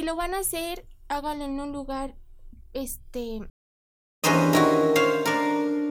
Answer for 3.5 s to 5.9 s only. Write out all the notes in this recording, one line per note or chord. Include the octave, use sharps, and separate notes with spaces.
E2 G2 C#4 B4 C5 D#5
D#3 E4 F#4
C5 C#5 F5
D4 A#4